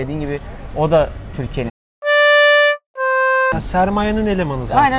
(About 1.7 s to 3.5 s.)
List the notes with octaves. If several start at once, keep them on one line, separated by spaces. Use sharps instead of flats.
D5
C5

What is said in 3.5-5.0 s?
Ya sermayenin elemanı zaten. Aynen